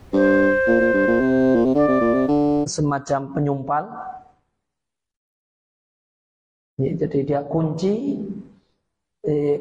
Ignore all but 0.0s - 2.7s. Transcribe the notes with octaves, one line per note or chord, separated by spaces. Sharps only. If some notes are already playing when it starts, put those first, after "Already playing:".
G2 C5
A#2
A#2
G2
A#2
C3
A#2
C3
D3 D5
C3
A#2
C3
D3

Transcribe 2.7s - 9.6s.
semacam penyumpal. Ya, jadi dia kunci eh,